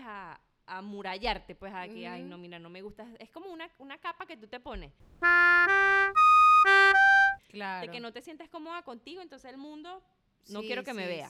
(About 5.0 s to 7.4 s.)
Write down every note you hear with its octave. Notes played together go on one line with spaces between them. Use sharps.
F4
G4
D#6
G4
G5